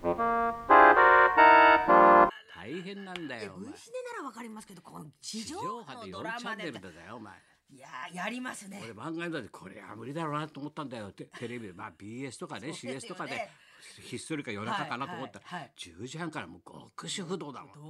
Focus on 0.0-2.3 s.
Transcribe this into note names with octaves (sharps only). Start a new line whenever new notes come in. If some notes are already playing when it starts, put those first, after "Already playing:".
F2
A#3
D4 E4 F4 G4 G#4 C5
F#4 A#4 C5 D5
D#4 E4 A#4 F#5 A5 A#5
F3 G3 A#3 D4 F4